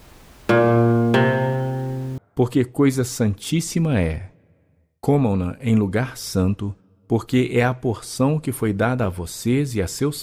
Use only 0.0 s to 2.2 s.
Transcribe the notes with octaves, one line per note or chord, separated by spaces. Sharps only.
A#2
C3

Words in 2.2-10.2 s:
porque coisa santíssima é. Comam-na em lugar santo, porque é a porção que foi dada a vocês e a seus